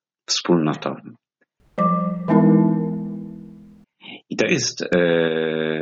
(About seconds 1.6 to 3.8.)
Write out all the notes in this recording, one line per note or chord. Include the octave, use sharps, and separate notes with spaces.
F3 G3 D6
E3 G#3 B3 D#4 E4 A#4